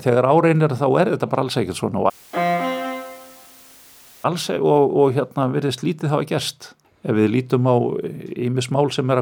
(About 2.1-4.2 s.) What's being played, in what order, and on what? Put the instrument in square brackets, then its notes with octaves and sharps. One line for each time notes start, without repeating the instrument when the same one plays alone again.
[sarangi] F3
C4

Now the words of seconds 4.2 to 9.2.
alls, og, og hérna verðist lítið þá að gerst. Ef við lítum á ímismál sem er